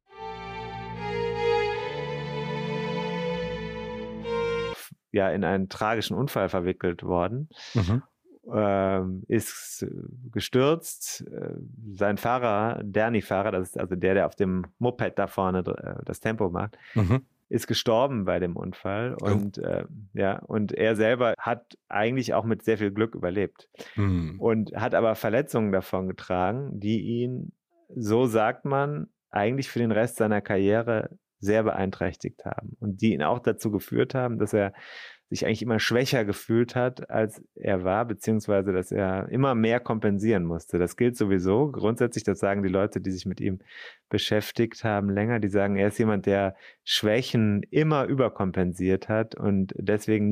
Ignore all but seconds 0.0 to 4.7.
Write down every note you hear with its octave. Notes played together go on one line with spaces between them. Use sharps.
B1 A#2 F3 G4 A4
G#4 A#4
G#4 A#4
D2 D3 F3 A4 B4
B1 A2 E3
A#4 C5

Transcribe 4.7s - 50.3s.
ja in einen tragischen Unfall verwickelt worden. Mhm. Ähm, ist gestürzt. Äh, sein Fahrer, Derny-Fahrer, das ist also der, der auf dem Moped da vorne äh, das Tempo macht, mhm. ist gestorben bei dem Unfall. Oh. Und äh, ja, und er selber hat eigentlich auch mit sehr viel Glück überlebt. Mhm. Und hat aber Verletzungen davon getragen, die ihn, so sagt man, eigentlich für den Rest seiner Karriere sehr beeinträchtigt haben und die ihn auch dazu geführt haben, dass er sich eigentlich immer schwächer gefühlt hat, als er war, beziehungsweise dass er immer mehr kompensieren musste. Das gilt sowieso. Grundsätzlich, das sagen die Leute, die sich mit ihm beschäftigt haben länger, die sagen, er ist jemand, der Schwächen immer überkompensiert hat und deswegen